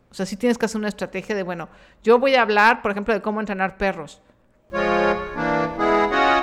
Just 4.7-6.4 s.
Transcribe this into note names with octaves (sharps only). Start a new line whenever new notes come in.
F3 G#3 F4 C#5
E3 A#3 D4
G#3 B3 E4 G#4
C#4 F4 F#4 C#5 D#5 F#5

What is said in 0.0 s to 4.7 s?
O sea, si tienes que hacer una estrategia de, bueno, yo voy a hablar, por ejemplo, de cómo entrenar perros.